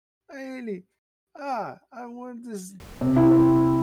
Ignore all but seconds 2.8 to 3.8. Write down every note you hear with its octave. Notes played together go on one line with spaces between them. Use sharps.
C3
E4
C4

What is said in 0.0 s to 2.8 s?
Aí ele, ah, I want this.